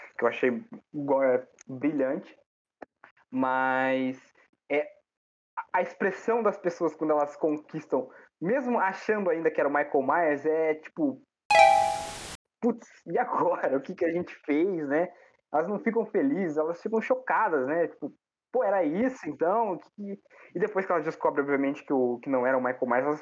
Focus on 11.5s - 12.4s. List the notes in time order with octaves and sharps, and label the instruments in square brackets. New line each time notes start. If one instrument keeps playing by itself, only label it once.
[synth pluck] G#5
E5
G5